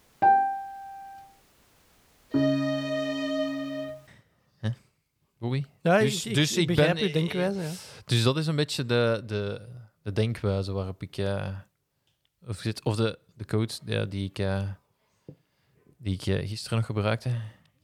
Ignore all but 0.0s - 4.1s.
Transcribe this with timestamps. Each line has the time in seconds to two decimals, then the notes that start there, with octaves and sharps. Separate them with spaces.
0.22 G5
2.34 C#3 D#5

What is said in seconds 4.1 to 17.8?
hè? Boei. Ja, Dus- ik, dus ik ik begrijp ben- denkwijze. Ja. Dus dat is een beetje de, de, de denkwijze waarop ik... eh, of, zit, of de, de code ja, die ik, eh, die ik eh, gisteren nog gebruikte.